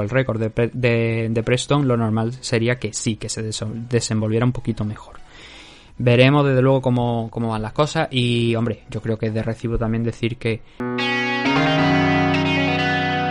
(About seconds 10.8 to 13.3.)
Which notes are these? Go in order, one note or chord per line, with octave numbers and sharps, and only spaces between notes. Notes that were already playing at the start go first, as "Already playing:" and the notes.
Already playing: B2
C#4
C#3 D#4
D#3 F4
D#3 D#4
F#2 B3
F#2
D#4
D#4
C#4
B3
B3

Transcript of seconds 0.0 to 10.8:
el récord de, Pre- de, de Preston, lo normal sería que sí, que se desenvolviera un poquito mejor. Veremos desde luego cómo, cómo van las cosas y hombre, yo creo que es de recibo también decir que,